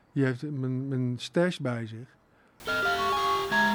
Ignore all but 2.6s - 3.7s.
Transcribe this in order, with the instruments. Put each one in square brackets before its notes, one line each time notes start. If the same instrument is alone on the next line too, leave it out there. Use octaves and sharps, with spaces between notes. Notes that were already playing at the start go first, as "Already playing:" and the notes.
[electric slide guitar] A4 D#5 [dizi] F6
[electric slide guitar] G4 F5
[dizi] C#6
[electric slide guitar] G4 G#5
[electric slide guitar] G#3 E5 A#5 [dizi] G#6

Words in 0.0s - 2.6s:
die heeft mijn, mijn stash bij zich...